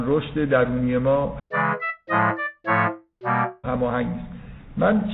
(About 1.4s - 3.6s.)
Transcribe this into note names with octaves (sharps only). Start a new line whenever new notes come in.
C#3 E3 G#3 D5
E5
A2 F3 G#3 D#5
D5
A2 F3 A3 C#5
B2 G3 A#3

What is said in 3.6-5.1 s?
هماهنگ است. من